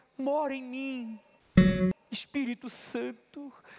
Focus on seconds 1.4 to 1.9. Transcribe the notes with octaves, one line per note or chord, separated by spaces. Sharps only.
F#3